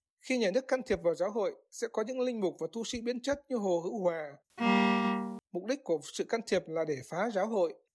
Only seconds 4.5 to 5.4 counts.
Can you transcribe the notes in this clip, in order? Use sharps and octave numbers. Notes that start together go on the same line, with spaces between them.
G3 A#3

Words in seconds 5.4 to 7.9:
Mục đích của sự can thiệp là để phá giáo hội.